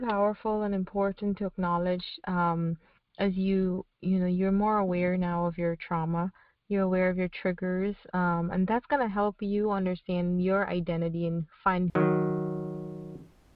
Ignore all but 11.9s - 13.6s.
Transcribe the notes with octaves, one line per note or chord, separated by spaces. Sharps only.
D#3 F#3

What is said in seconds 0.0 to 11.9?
powerful and important to acknowledge. Um, as you, you know, you're more aware now of your trauma you're aware of your triggers, um, and that's going to help you understand your identity and find